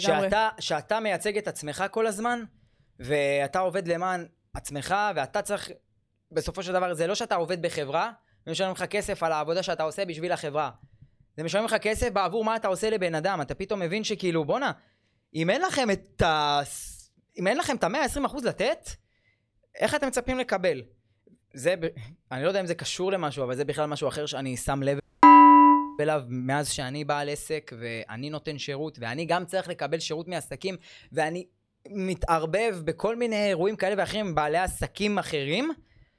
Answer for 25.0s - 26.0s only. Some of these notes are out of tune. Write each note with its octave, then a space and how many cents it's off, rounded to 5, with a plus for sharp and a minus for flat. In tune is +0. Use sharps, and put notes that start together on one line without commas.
D4 +0 B5 +0